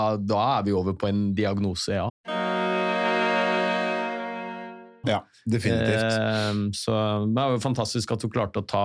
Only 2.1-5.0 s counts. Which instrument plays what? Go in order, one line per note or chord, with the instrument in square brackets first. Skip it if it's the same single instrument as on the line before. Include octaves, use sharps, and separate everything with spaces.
[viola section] F#3 [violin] A#3 [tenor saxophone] D#4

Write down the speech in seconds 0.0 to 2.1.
da er vi over på en diagnose, ja.